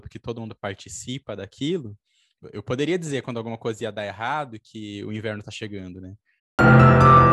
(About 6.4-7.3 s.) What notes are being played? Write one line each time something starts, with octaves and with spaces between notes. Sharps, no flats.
F1 E2 C3 F6
E6
D6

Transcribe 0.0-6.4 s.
porque todo mundo participa daquilo, eu poderia dizer quando alguma coisa ia dar errado que o inverno está chegando, né?